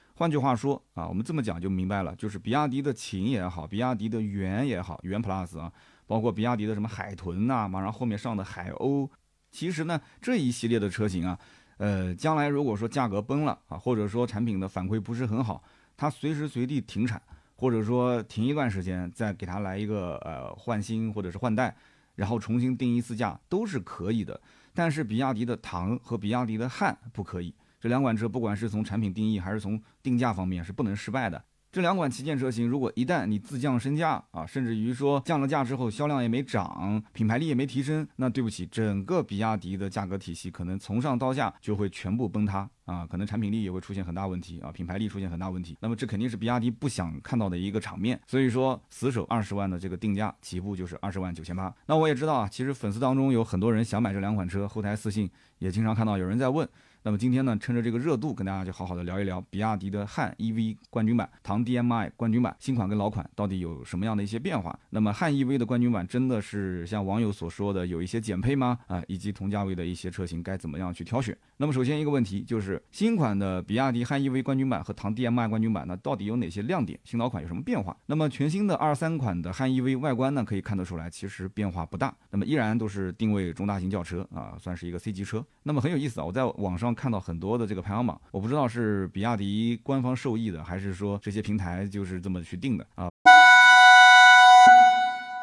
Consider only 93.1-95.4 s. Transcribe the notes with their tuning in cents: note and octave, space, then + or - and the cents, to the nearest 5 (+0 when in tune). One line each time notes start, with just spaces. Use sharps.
F#5 +0 B5 +0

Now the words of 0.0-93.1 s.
换句话说啊，我们这么讲就明白了，就是比亚迪的秦也好，比亚迪的元也好，元 Plus 啊，包括比亚迪的什么海豚呐，马上后面上的海鸥，其实呢这一系列的车型啊，呃，将来如果说价格崩了啊，或者说产品的反馈不是很好，它随时随地停产。或者说停一段时间，再给它来一个呃换新或者是换代，然后重新定一次价都是可以的。但是比亚迪的唐和比亚迪的汉不可以，这两款车不管是从产品定义还是从定价方面是不能失败的。这两款旗舰车型，如果一旦你自降身价啊，甚至于说降了价之后销量也没涨，品牌力也没提升，那对不起，整个比亚迪的价格体系可能从上到下就会全部崩塌啊，可能产品力也会出现很大问题啊，品牌力出现很大问题。那么这肯定是比亚迪不想看到的一个场面。所以说，死守二十万的这个定价，起步就是二十万九千八。那我也知道啊，其实粉丝当中有很多人想买这两款车，后台私信也经常看到有人在问。那么今天呢，趁着这个热度，跟大家就好好的聊一聊比亚迪的汉 EV 冠军版、唐 DM-i 冠军版新款跟老款到底有什么样的一些变化？那么汉 EV 的冠军版真的是像网友所说的有一些减配吗？啊，以及同价位的一些车型该怎么样去挑选？那么首先一个问题就是新款的比亚迪汉 EV 冠军版和唐 DM-i 冠军版呢，到底有哪些亮点？新老款有什么变化？那么全新的二三款的汉 EV 外观呢，可以看得出来其实变化不大，那么依然都是定位中大型轿车啊，算是一个 C 级车。那么很有意思啊，我在网上看到很多的这个排行榜，我不知道是比亚迪官方授意的，还是说这些平台就是这么去定的啊？